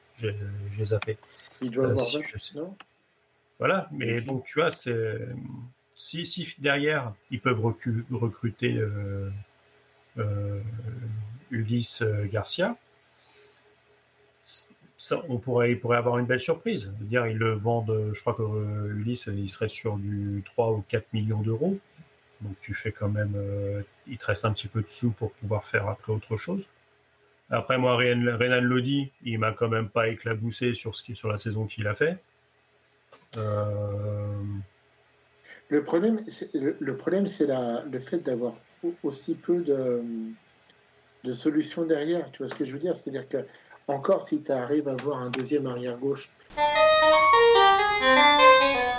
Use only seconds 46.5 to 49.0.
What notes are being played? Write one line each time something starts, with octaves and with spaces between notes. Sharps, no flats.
D4
D#5
D#4
C#6
A#4
G4
G#4
C4
D4
C5
C#4
B3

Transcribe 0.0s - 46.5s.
J'ai zappé. Il doit euh, avoir si, je sais. Non? Voilà, mais donc tu vois, c'est si, si derrière ils peuvent recruter euh, euh, Ulysse Garcia, on pourrait, il pourrait avoir une belle surprise. Dire, ils le vendent, je crois que euh, Ulysse, il serait sur du 3 ou 4 millions d'euros. Donc tu fais quand même, euh, il te reste un petit peu de sous pour pouvoir faire après autre chose. Après moi, Renan Lodi, il m'a quand même pas éclaboussé sur sur la saison qu'il a fait. Euh, le problème, le, c'est le fait d'avoir aussi peu de, de solutions derrière. Tu vois ce que je veux dire? C'est-à-dire que encore si tu arrives à avoir un deuxième arrière-gauche,